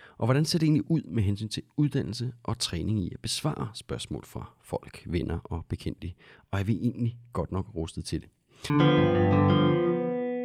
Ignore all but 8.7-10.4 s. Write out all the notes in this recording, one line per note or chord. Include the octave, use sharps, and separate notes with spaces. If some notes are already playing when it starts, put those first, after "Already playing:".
Already playing: D3
F3 B3
G2
G2
D3
F3